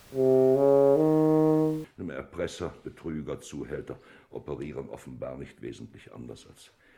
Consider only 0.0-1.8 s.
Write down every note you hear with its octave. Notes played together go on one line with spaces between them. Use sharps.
C3
C#3
D#3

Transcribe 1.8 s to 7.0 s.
Erpresser, Betrüger, Zuhälter operieren offenbar nicht wesentlich anders als